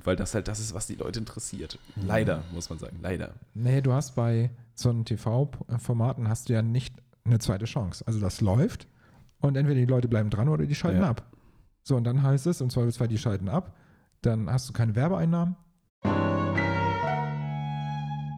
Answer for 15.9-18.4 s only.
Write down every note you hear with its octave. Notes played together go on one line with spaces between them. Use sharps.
G2 C3 E3 G#3 D4 C#5
C2 C#4 A#4 B6
D2 E5 F#5
G#5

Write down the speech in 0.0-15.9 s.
weil das halt das ist, was die Leute interessiert. Leider, muss man sagen. Leider. Nee, du hast bei so einen TV-Formaten hast du ja nicht eine zweite Chance. Also das läuft und entweder die Leute bleiben dran oder die schalten Ja. ab. So, und dann heißt es, im Zweifelsfall, die schalten ab, dann hast du keine Werbeeinnahmen,